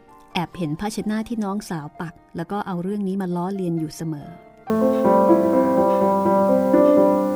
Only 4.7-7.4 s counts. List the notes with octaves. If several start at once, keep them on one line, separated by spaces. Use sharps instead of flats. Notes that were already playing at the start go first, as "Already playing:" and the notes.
Already playing: A3
C4
G3
E4
C4
G3
G3
G3
C4
D4
G3